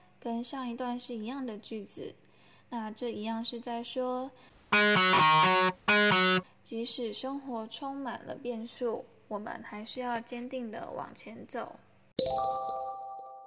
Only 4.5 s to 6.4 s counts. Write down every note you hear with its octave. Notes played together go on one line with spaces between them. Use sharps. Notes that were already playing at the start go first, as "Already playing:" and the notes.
G#3
F#3
C#3
D#3
F#3
G#3
F#3